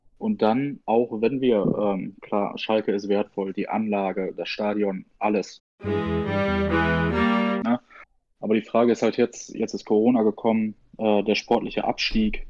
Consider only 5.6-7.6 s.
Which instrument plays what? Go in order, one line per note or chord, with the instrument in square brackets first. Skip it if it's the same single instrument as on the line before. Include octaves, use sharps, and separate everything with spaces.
[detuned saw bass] G2 [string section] E3 G#3
[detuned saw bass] E2
[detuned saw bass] G2 [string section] G3
[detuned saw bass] E2
[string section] E3 G#3
G3 A#3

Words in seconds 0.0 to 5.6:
und dann auch, wenn wir, ähm, klar, Schalke ist wertvoll, die Anlage, das Stadion, alles,